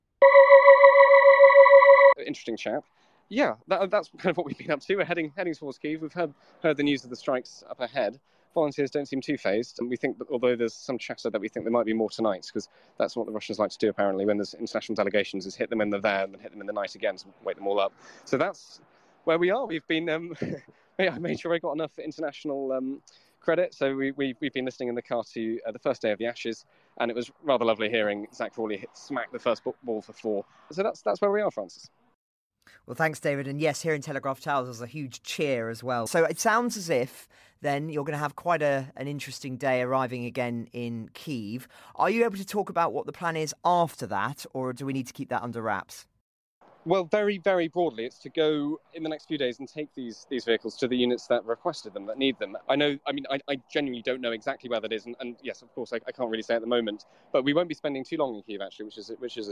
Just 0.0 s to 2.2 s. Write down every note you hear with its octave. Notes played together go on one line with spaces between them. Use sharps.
C#5 B5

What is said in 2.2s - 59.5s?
Interesting chap. Yeah, that, that's kind of what we've been up to. We're heading heading towards Kiev. We've heard heard the news of the strikes up ahead volunteers don't seem too fazed. And we think that although there's some chatter that we think there might be more tonight, because that's what the Russians like to do apparently when there's international delegations, is hit them when they're there and then hit them in the night again to wake them all up. So that's where we are. We've been, um, I made sure I got enough international um, credit. So we, we, have been listening in the car to uh, the first day of the Ashes, and it was rather lovely hearing Zak Crawley hit smack the first ball for four. So that's, that's where we are, Francis. Well, thanks, David. And yes, here in Telegraph Towers, there's a huge cheer as well. So it sounds as if then you're going to have quite a, an interesting day arriving again in Kiev. Are you able to talk about what the plan is after that, or do we need to keep that under wraps? Well, very, very broadly, it's to go in the next few days and take these these vehicles to the units that requested them, that need them. I know, I mean, I, I genuinely don't know exactly where that is, and, and yes, of course, I, I, can't really say at the moment. But we won't be spending too long in Kiev, actually, which is which is a